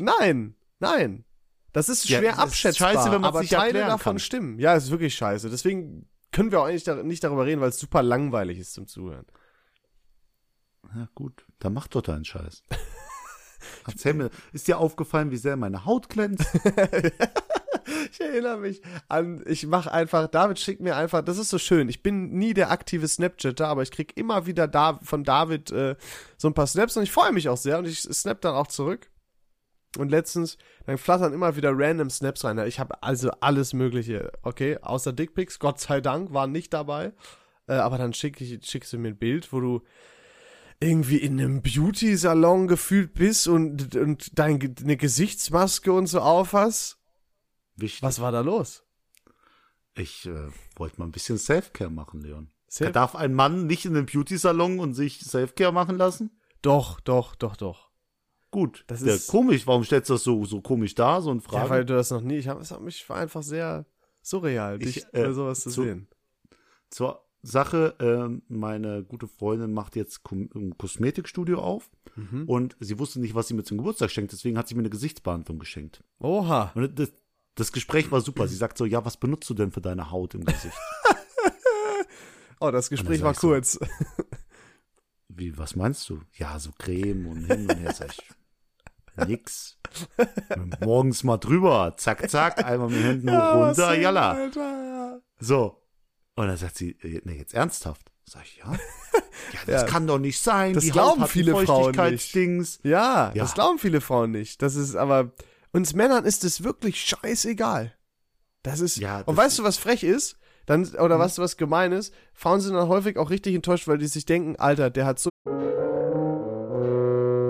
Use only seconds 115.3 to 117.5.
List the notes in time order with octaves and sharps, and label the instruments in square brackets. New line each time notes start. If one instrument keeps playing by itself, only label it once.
[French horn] C#3 [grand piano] G#4 A#4
[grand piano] A4 B4
[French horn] D3 [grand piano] A#4 C5
[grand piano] B4 C#5
[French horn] D#3 [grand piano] A#4 C5
[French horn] A2
[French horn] B2 [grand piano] A#4 C5